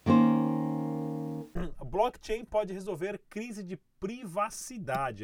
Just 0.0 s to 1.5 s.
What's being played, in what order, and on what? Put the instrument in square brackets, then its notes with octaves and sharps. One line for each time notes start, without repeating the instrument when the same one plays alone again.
[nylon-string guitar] D#3 A#3 C#4 C5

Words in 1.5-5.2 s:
blockchain pode resolver crise de privacidade.